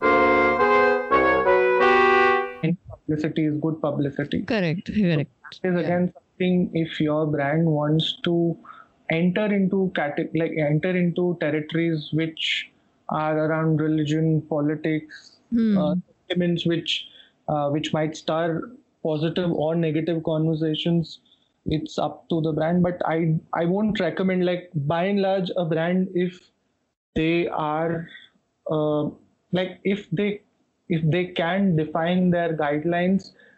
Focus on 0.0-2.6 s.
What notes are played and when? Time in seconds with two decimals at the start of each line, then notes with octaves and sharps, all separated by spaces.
0.02 D2 A#3 C5
0.59 B3 G#4 B4 C5
1.11 C2 C#5
1.46 F#3 B4
1.80 B3 F#4 G4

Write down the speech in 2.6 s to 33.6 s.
any publicity is good publicity Correct. Correct. is again something if your brand wants to enter into cate- like enter into territories which are around religion politics Hmm. uh, elements which uh, which might stir positive or negative conversations it's up to the brand but i i won't recommend like by and large a brand if they are uh, like if they if they can define their guidelines